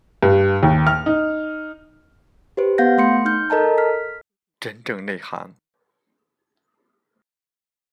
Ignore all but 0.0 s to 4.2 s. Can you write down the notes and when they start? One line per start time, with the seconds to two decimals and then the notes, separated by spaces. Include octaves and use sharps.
0.23 G2
0.63 D#2
0.87 F6
1.06 D#4
2.57 G4 B4 C5
2.78 B3 F5 F#5 G6 A#6
2.98 A3 C6 C#7
3.25 D#4 F6 G6
3.50 A4 A#4 D#5 A5 A#5
3.78 F6 B6